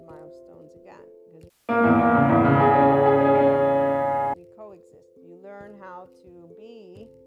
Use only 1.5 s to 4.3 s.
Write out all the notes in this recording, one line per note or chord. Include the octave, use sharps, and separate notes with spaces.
A#3
E2
A#3
C#3
E2
C#3
G#4
C#4
G#4
G#4
C#4
C#4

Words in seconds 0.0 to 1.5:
milestones again because